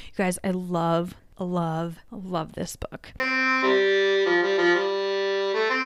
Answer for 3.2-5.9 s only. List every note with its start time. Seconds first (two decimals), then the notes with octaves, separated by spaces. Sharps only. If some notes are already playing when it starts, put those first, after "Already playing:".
Already playing: C4
3.63 C3 G3
4.26 F3
4.43 G3
4.58 F3
4.75 G3
5.54 A3
5.70 C4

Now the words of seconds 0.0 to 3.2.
You guys, I love, love, love this book.